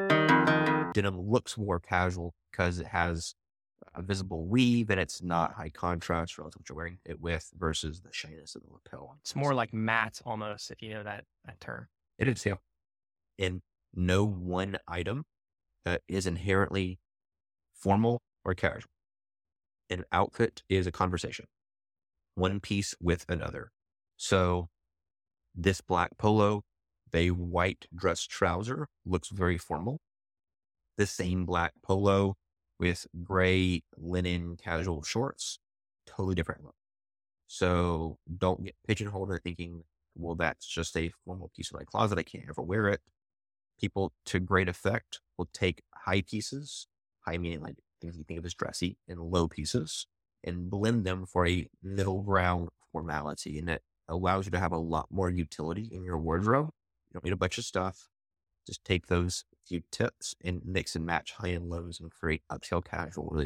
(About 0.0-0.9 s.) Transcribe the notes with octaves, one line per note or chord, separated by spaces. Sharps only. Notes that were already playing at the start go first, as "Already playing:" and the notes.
Already playing: G3
D#3
F2
D#3
F2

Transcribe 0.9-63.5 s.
denim looks more casual because it has a visible weave and it's not high contrast relative to what you're wearing it with versus the shininess of the lapel. It's more like matte almost, if you know that, that term. It is, yeah. And no one item uh, is inherently formal or casual. An outfit is a conversation, one piece with another. So this black polo, a white dress trouser looks very formal. The same black polo with gray linen casual shorts, totally different look. So don't get pigeonholed in thinking, well, that's just a formal piece of my closet. I can't ever wear it. People to great effect will take high pieces, high meaning like things you think of as dressy, and low pieces and blend them for a middle ground formality. And it allows you to have a lot more utility in your wardrobe. You don't need a bunch of stuff. Just take those few tips and mix and match high and lows and create upscale casual really